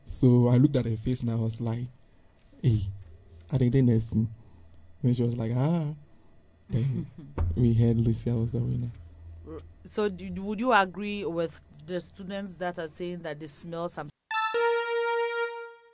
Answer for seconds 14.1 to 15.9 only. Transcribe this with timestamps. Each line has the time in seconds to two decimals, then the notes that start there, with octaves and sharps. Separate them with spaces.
14.31 A5 E6
14.54 A#4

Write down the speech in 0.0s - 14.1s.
So I looked at her face and I was like, "Hey, doing this?" thing?" Then she was like, "Ah." Then we heard Lucia was the winner. So, do, would you agree with the students that are saying that they smell some